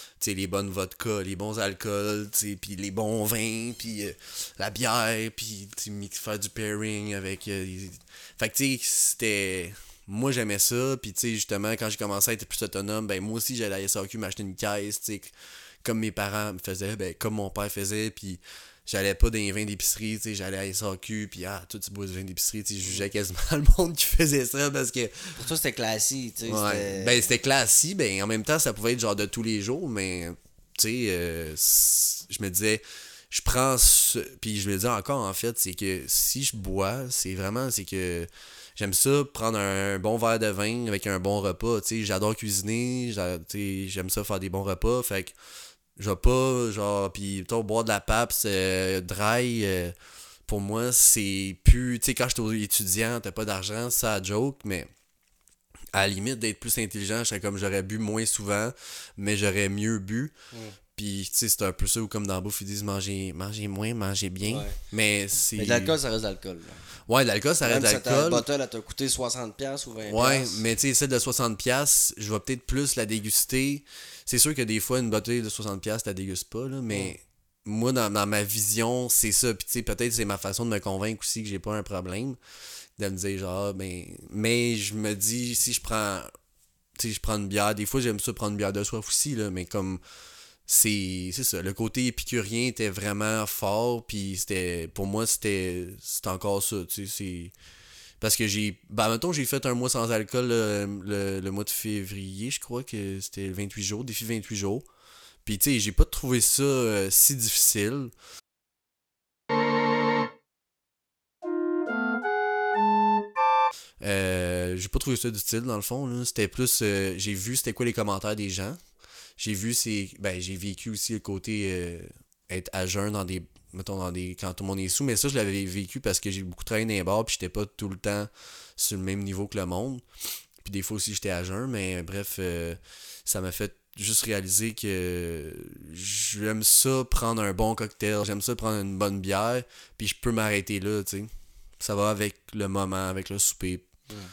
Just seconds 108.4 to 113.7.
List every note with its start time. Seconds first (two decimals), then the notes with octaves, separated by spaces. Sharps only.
109.49 D3 A#3 A4 A#4 C5 C#6
111.43 D#4 F4
111.87 A3 B3 F5
112.23 G#4 F#5
112.75 G#3 A5
113.36 C5 A5 D6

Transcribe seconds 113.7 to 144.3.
Euh, j'ai pas trouvé ça difficile, dans le fond. C'était plus. euh, j'ai vu c'était quoi les commentaires des gens. J'ai vu c'est. Ben, j'ai vécu aussi le côté euh, être à jeun dans des. Mettons, dans des. Quand tout le monde est sous. Mais ça, je l'avais vécu parce que j'ai beaucoup travaillé dans les bars, puis j'étais pas tout le temps sur le même niveau que le monde. Puis des fois aussi, j'étais à jeun, mais bref, euh, ça m'a fait juste réaliser que j'aime ça prendre un bon cocktail, j'aime ça prendre une bonne bière, puis je peux m'arrêter là, tu sais. Ça va avec le moment, avec le souper.